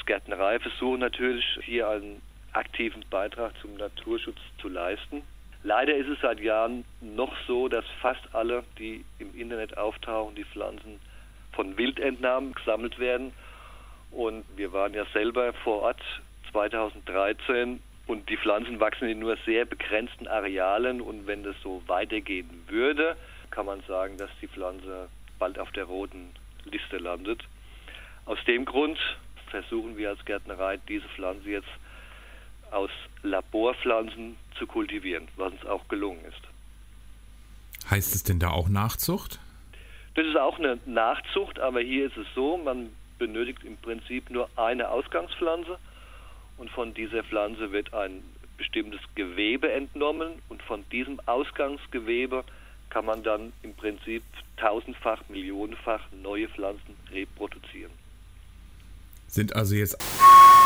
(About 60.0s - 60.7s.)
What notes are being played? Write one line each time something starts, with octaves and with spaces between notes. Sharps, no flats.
C#6